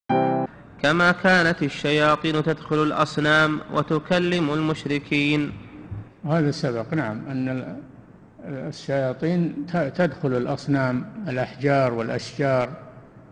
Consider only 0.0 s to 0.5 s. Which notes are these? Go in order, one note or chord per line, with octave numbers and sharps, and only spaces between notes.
C3 E3 G3 C4 G5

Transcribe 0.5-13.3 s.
كما كانت الشياطين تدخل الأصنام وتكلم المشركين. وهذا سبق نعم أن الشياطين تدخل الأصنام الأحجار والأشجار